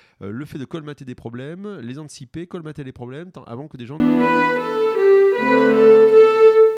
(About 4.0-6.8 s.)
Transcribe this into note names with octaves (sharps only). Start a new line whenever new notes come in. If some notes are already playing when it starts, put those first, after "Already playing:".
Already playing: E3 B3 D4
B4
A4
G4
D3 A3 C4 B4
A4
A4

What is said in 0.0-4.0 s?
le fait de colmater des problèmes les anticiper colmater les problèmes avant que des gens